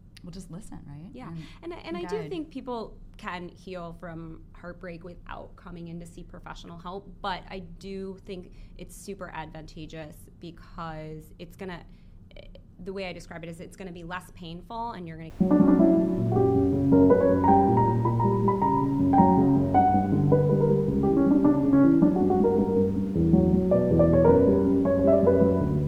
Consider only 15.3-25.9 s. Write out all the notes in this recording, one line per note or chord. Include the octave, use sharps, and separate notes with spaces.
F#3
D4
F#3 C#4
D4
F#3 E4
F#3
A#2
F#4
F#2 G4
F#2
C#3
F#2 A#4
F#2 B4
C#5
F#2
A#5
G3 G5
A#2
A#5
A#2
A#2 B5
A#5
G3
G3 B5
C#3 A#5
C#3
F#2
G5
F#3 A#5
C#3
F#2
G2 F#5
G2
D3
D3 B4
G3 B4
A#4
G3
C#2
G4
E3
C#4
G3 D4
C#3 D4
C#3
C#4
E3
F#3 D4
F#4
G2
F#4
G2 A#4
G2 A#4
G2
G2
E2
F#3
F#3
B2 D5
E2
D5
B2 C#5
A#4
F#2 B4
G3
F#2
F#2 C#5
C#5
G3 E5
D5
F#2 B4
F#3
D2